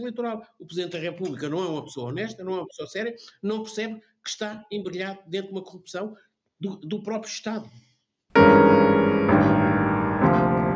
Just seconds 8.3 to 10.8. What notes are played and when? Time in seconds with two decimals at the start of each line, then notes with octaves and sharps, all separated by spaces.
8.35 G#1 G2 E3 G#3 C#4 A#4
9.29 A1 G2 D#3
10.21 D2 C3 F3 A#3